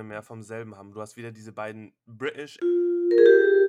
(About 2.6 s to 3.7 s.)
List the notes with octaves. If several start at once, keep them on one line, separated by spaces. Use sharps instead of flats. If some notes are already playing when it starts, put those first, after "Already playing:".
F4
A#4
G#4
G4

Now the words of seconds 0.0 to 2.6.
mehr vom selben haben. Du hast wieder diese beiden British